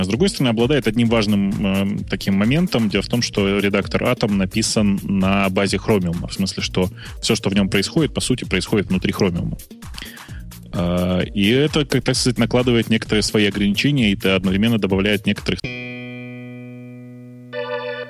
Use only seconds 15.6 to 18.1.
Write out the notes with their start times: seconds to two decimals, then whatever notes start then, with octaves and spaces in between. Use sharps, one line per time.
15.64 B2
17.53 B4 D5 A5